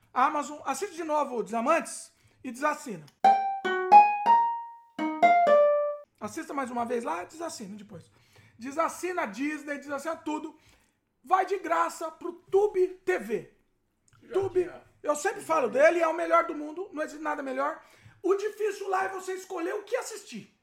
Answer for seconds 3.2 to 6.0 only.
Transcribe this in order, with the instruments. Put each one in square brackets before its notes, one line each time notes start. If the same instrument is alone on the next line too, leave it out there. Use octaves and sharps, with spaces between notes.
[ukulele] G5
F#4
G#5
A#5
D#4
F5
D5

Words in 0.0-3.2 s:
Amazon, assiste de novo o Desamantes e desassina.